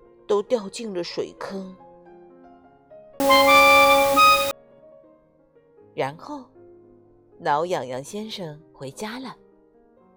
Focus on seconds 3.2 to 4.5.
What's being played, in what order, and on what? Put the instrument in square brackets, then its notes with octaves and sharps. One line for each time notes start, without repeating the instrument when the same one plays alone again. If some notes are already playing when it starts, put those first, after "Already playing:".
Already playing: [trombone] C#4
[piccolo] C6
D6
[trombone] C#4 [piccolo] D#6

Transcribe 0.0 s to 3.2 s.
都掉进了水坑。